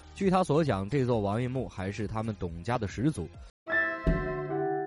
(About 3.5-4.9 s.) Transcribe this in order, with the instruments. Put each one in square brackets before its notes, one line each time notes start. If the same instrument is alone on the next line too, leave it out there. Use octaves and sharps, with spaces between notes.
[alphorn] E4 [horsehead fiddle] C5 E5 [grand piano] E6 G#6 A6
[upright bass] D3 [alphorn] F#4
[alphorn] E4 [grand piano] G4 F#5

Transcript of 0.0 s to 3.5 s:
据他所讲，这座王爷墓还是他们董家的始祖。